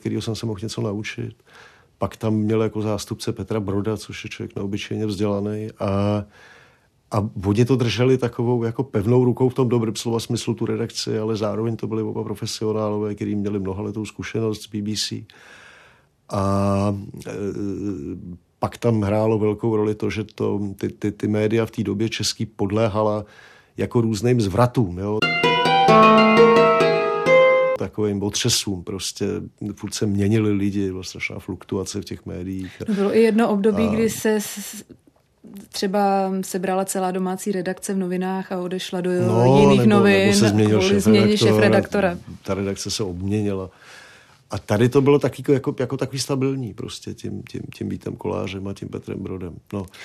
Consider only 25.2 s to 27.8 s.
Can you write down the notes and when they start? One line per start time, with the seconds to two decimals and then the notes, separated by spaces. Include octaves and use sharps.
25.22 F5
25.43 B4
25.65 G5
25.88 A3
26.03 D#5
26.18 F5
26.37 A#4
26.56 E5
26.80 G#4
27.26 C5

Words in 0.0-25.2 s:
kterého jsem se mohl něco naučit. Pak tam měl jako zástupce Petra Broda, což je člověk neobyčejně vzdělaný a a oni to drželi takovou jako pevnou rukou v tom dobrém slova smyslu tu redakci, ale zároveň to byli oba profesionálové, kteří měli mnohaletou zkušenost z BBC. A e, pak tam hrálo velkou roli to, že to, ty, ty, ty média v té době český podléhala jako různým zvratům, jo,